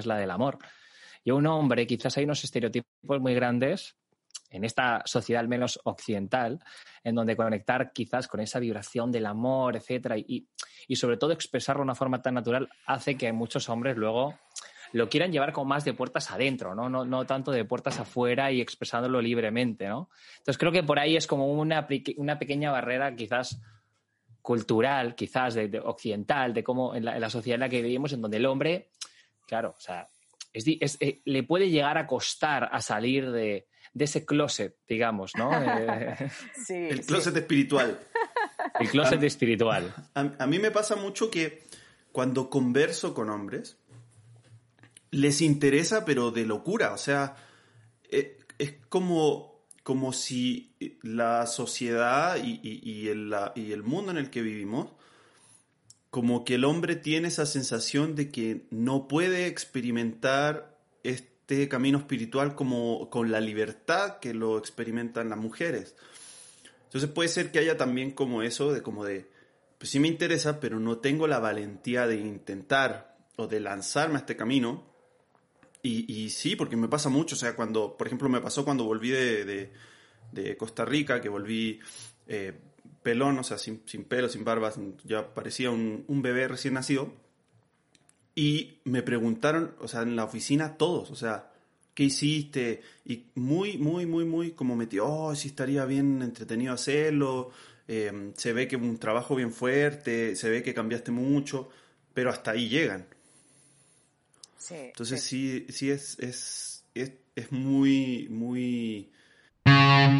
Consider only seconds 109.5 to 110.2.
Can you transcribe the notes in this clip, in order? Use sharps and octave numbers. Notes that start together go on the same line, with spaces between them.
C#3